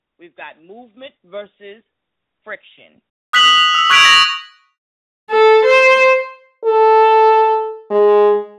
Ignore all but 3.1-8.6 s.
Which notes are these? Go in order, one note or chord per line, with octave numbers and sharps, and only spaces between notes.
D#6 F#6 B6 F7 F#7
E6
C#6 F#6 G#6 B6 D7 F7
A#6
A4
C5
A4
G#3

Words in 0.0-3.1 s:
We've got movement versus friction.